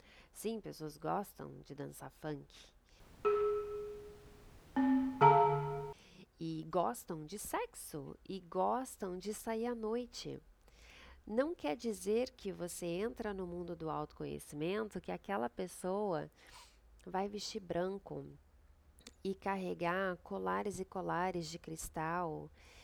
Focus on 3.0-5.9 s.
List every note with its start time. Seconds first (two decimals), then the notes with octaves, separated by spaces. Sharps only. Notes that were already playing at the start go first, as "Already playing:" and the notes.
3.25 G#4
4.76 C4
5.21 D3 G#4 F5 A#5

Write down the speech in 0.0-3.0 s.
Sim, pessoas gostam de dançar funk.